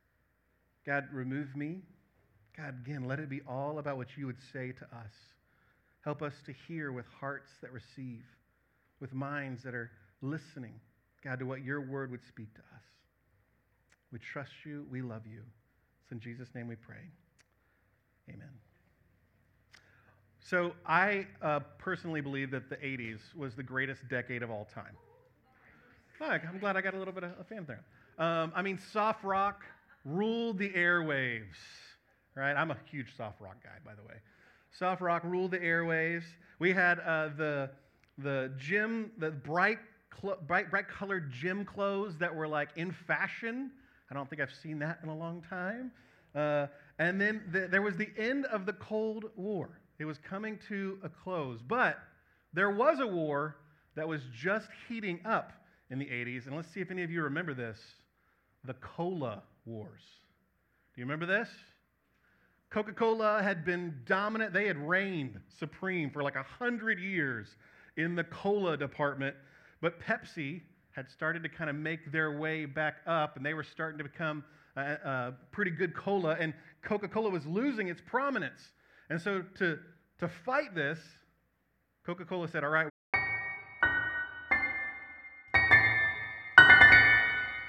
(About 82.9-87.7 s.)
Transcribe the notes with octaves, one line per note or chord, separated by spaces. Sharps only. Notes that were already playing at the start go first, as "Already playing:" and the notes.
A#6 C#7
F#6 A#6
A6 C7
A#6 C#7
A6 C7
F#6 A#6
A6 C7
A6 C7
A#6 C#7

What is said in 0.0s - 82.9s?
God, remove me. God, again, let it be all about what you would say to us. Help us to hear with hearts that receive, with minds that are listening, God, to what your word would speak to us. We trust you. We love you. It's in Jesus' name we pray. Amen. So, I uh, personally believe that the 80s was the greatest decade of all time. Look, I'm glad I got a little bit of a fanfare. Um, I mean, soft rock ruled the airwaves, right? I'm a huge soft rock guy, by the way. Soft rock ruled the airwaves. We had uh, the the gym, the bright, cl- bright, bright colored gym clothes that were like in fashion. I don't think I've seen that in a long time. Uh, and then the, there was the end of the Cold War. It was coming to a close, but there was a war that was just heating up in the 80s. And let's see if any of you remember this the Cola Wars. Do you remember this? Coca Cola had been dominant, they had reigned supreme for like 100 years in the cola department, but Pepsi had started to kind of make their way back up, and they were starting to become a, a pretty good cola, and Coca Cola was losing its prominence. And so, to, to fight this, Coca Cola said, All right,